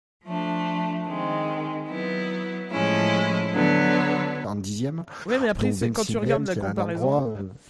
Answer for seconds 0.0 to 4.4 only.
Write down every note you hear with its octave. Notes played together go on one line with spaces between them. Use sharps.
F3 A3 D4
D#3 G#3 C4
F#3 B3 E4
A2 F3 G#3 C#4 E4
D3 F#3 B3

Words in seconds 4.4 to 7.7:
en dixième. Ouais, mais après c'est quand 26 tu regardes la comparaison. endroit, euh,